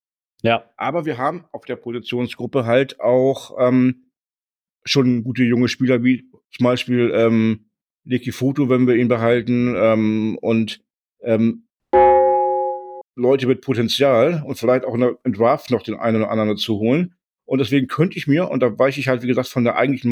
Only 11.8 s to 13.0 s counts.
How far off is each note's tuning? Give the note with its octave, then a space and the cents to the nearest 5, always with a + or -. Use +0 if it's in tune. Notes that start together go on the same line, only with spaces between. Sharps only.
F#4 +5 C5 +10 G#5 +0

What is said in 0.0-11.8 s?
Ja. Aber wir haben auf der Positionsgruppe halt auch ähm, schon gute junge Spieler, wie zum Beispiel ähm, Leki Foto, wenn wir ihn behalten, ähm, und ähm,